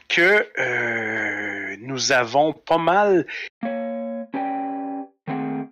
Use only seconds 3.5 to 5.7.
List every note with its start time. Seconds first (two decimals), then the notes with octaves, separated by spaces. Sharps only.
3.63 A#3 C#5
4.34 C#4 G4 B4 D5 G5
5.28 D#3 A3 A#3 C4 G#4 F#5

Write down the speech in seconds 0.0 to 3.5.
que euh, nous avons pas mal